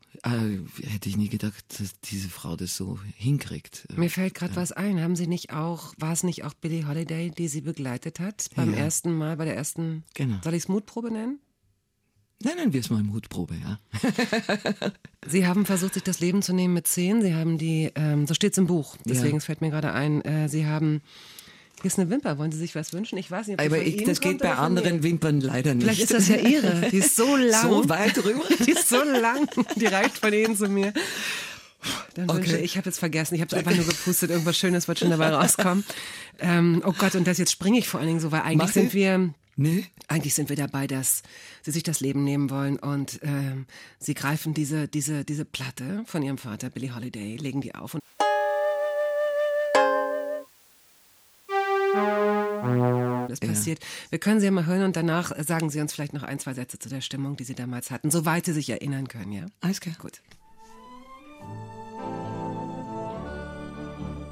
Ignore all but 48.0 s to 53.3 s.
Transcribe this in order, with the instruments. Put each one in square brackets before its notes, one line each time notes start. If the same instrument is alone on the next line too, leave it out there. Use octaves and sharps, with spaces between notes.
[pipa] G#4 [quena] D5
[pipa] C#4 G#4 C5
[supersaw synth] G4
G#3
B2